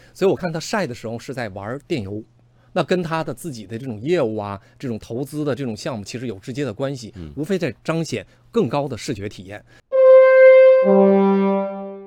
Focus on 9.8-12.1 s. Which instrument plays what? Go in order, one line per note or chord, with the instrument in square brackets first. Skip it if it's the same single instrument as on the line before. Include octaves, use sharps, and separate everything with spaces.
[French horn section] C5
G3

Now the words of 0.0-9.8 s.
所以我看他晒的时候是在玩电游，那跟他的自己的这种业务啊，这种投资的这种项目其实有直接的关系，无非在彰显更高的视觉体验。